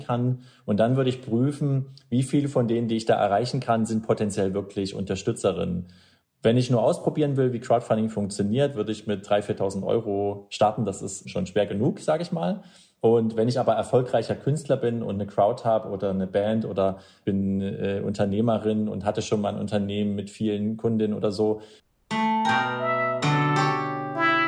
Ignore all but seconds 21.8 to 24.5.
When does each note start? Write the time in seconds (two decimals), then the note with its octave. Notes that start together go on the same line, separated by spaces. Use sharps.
22.11 A3
22.45 B2 A#4 G5
22.80 E5
23.22 D3 F#3 A4
23.56 G4 C#5
24.15 E4